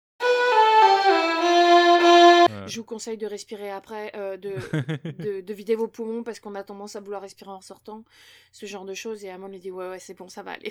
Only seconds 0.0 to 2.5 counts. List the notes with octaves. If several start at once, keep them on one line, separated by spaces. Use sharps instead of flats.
B4
A4
G4
E4
F4
F4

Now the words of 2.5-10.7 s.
Je vous conseille de respirer après, euh, de, de, vider vos poumons parce qu'on a tendance à vouloir respirer en sortant, ce genre de choses. Et Amon lui dit Ouais, ouais, c'est bon, ça va aller.